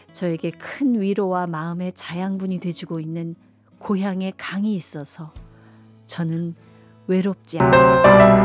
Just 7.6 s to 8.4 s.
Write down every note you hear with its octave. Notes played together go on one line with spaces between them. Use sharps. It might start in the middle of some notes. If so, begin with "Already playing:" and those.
Already playing: D2 C3 F#3
C5
C2 B2 G3 D5
E5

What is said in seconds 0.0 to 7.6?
저에게 큰 위로와 마음의 자양분이 돼주고 있는 고향의 강이 있어서 저는 외롭지